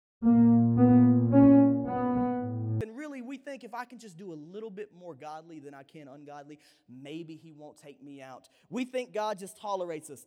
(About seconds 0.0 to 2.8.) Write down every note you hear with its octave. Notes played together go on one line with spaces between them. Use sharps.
A#2 A#3
B3
C#4
B3
A2